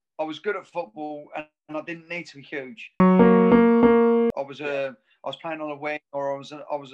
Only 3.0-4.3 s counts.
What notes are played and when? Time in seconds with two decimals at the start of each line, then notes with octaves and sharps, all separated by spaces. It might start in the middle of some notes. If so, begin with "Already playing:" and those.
Already playing: F#3 C#6
3.19 A#3
3.52 A#3
3.83 A#3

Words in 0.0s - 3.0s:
I was good at football and, I didn't need to be huge.